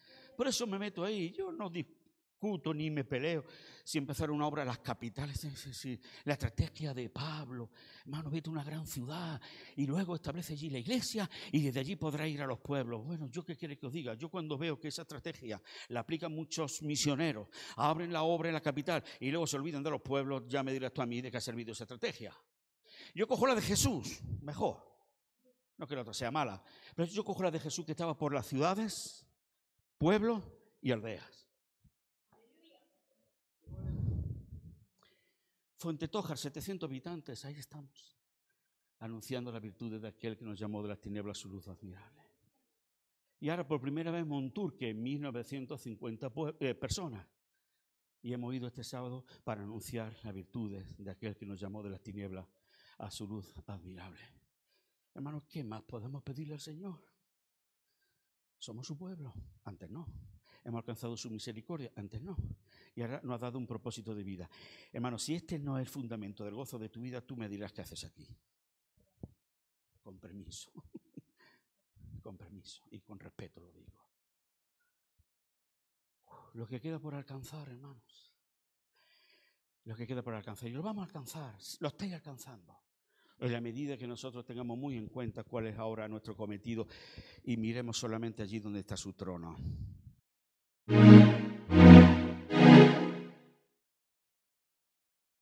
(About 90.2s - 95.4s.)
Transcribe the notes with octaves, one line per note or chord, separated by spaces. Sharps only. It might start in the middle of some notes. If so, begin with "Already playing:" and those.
A#2 G#3 D#4
F2 F3 B3 D#4
D3 F3 B3 D#4 G#4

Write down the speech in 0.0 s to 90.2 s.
Por eso me meto ahí. Yo no ni me peleo si empezar una obra en las capitales. La estrategia de Pablo, hermano, vete a una gran ciudad y luego establece allí la iglesia y desde allí podrá ir a los pueblos. Bueno, ¿yo qué quiere que os diga? Yo cuando veo que esa estrategia la aplican muchos misioneros, abren la obra en la capital y luego se olvidan de los pueblos, ya me dirás tú a mí de qué ha servido esa estrategia. Yo cojo la de Jesús, mejor. No que la otra sea mala, pero yo cojo la de Jesús que estaba por las ciudades, pueblos y aldeas. Fuente Tojar, 700 habitantes, ahí estamos. anunciando las virtudes de aquel que nos llamó de las tinieblas su luz admirable. Y ahora por primera vez Monturque, 1950 eh, personas. Y hemos ido este sábado para anunciar las virtudes de aquel que nos llamó de las tinieblas a su luz admirable. Hermanos, ¿qué más podemos pedirle al Señor? Somos su pueblo. Antes no. Hemos alcanzado su misericordia. Antes no. Y ahora nos ha dado un propósito de vida. Hermanos, si este no es el fundamento del gozo de tu vida, tú me dirás qué haces aquí. Con permiso. con permiso y con respeto lo digo. Lo que queda por alcanzar, hermanos. Lo que queda por alcanzar. Y lo vamos a alcanzar. Lo estáis alcanzando. En la medida que nosotros tengamos muy en cuenta cuál es ahora nuestro cometido y miremos solamente allí donde está su trono.